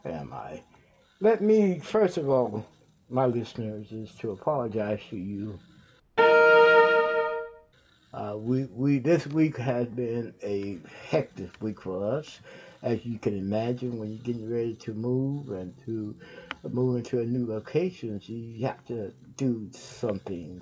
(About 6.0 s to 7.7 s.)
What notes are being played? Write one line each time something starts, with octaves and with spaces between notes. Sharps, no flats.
A#4 D#5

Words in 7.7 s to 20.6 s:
Uh, we we this week has been a hectic week for us, as you can imagine. When you're getting ready to move and to move into a new location, you have to do something.